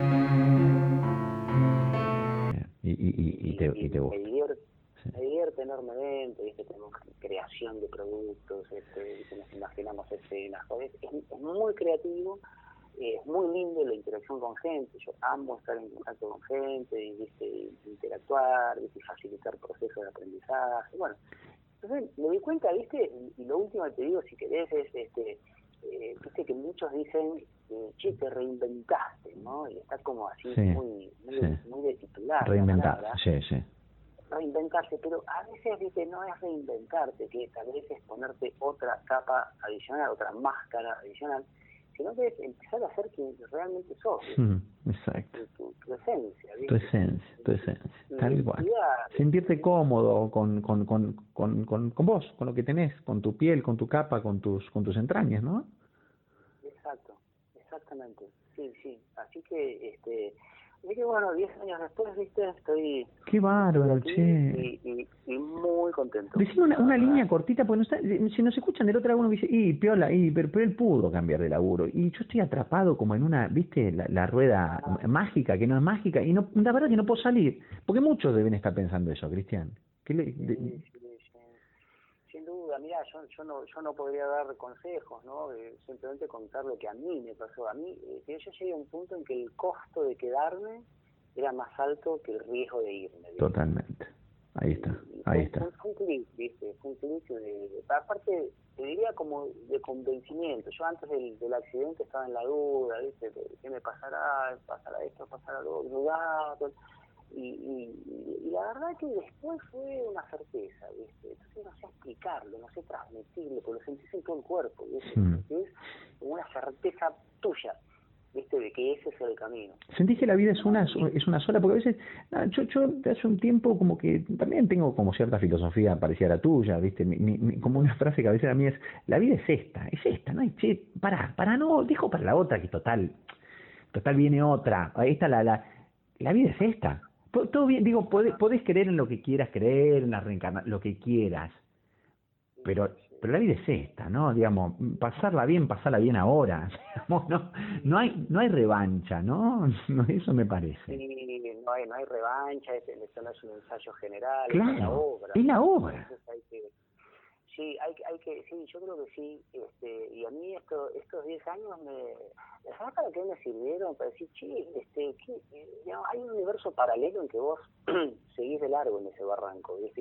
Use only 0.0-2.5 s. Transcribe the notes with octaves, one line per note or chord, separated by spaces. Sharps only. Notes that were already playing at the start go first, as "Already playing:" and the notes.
Already playing: C#3 F3 C#4
C#4
F3
A2
A2 C3
B2 A3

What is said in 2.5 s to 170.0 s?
Y, y, y, te, y, te Me divierte, me divierte enormemente, ¿viste? tenemos creación de productos, este, nos imaginamos escenas, es, es muy creativo es muy lindo la interacción con gente, yo amo estar en contacto con gente, y, ¿viste? interactuar, y facilitar procesos de aprendizaje, bueno, entonces me di cuenta, viste, y, lo último que te digo, si querés, es, este, eh, viste que muchos dicen, eh, che, te reinventaste, ¿no? Y está como así muy, muy, de titular. Reinventar, sí, sí. Reinventarse, pero a veces viste no es reinventarte, que tal vez es ponerte otra capa adicional, otra máscara adicional, sino que es empezar a ser quien realmente sos. exacto. Tu, esencia. Tu esencia, tu esencia. Tal cual. Sentirte cómodo con, con, con, con, con, con vos, con lo que tenés, con tu piel, con tu capa, con tus, con tus entrañas, ¿no? Exacto, exactamente. Sí, sí. Así que, este y que bueno, 10 años después, viste, estoy... Qué bárbaro, che. Y, y, muy contento. Decime una, una línea cortita, porque no está, si nos escuchan del otro lado uno dice, y piola, y, pero, pero, él pudo cambiar de laburo. Y yo estoy atrapado como en una, viste, la, rueda mágica, que no es mágica, y no la verdad que no puedo salir. Porque muchos deben estar pensando eso, Cristian. ¿Qué le, sin duda, mira, yo, yo no yo no podría dar consejos, ¿no? simplemente contar lo que a mí me pasó. A mí, eh, yo llegué a un punto en que el costo de quedarme era más alto que el riesgo de irme. Totalmente. Ahí está, ahí está. Fue un clic, ¿viste? Fue un clic de, aparte, te diría como de convencimiento. Yo antes del, del accidente estaba en la duda, ¿viste? ¿Qué me pasará? ¿Pasará esto? ¿Pasará lo dudaba? Y, y, la verdad que después fue una certeza, ¿viste? Entonces no sé explicarlo, no sé transmitirlo, porque lo sentís en todo el cuerpo, ¿viste? Mm. Es una certeza tuya, ¿viste? De que ese es el camino. ¿Sentís que la vida es una, es una sola? Porque a veces, yo, yo hace un tiempo como que también tengo como cierta filosofía parecida a la tuya, ¿viste? Mi, como una frase que a veces a mí es, la vida es esta, es esta, ¿no? hay che, para, para no, dejo para la otra que total, total viene otra, ahí está la, la, la vida es esta, todo bien, digo, podés, podés creer en lo que quieras creer, en la reencarnación, lo que quieras, pero pero la vida es esta, ¿no? Digamos, pasarla bien, pasarla bien ahora, digamos, no, no hay, no hay revancha, ¿no? eso me parece. Sí, no hay, no hay revancha, esto no es un ensayo general, es la obra. Es la obra. Sí, hay, hay que, sí, yo creo que sí, este, y a mí esto, estos 10 años me, ¿sabes para qué me sirvieron? Para decir, che, este, ¿qué, hay un universo paralelo en que vos seguís de largo en ese barranco, ¿viste?